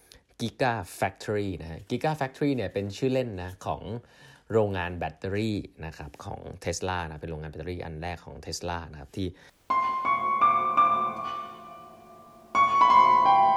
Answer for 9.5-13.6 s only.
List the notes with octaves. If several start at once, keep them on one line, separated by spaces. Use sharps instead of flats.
C6
C#6
D6
D6
C#6
B5
C6
G5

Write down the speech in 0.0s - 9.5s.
Giga Factory นะฮะ Giga Factory เนี่ยเป็นชื่อเล่นนะของ โรงงานแบตเตอรี่นะครับของ t ส l a นะเป็นโรงงานแบตเตอรี่อันแรกของ t ส l a นะครับที่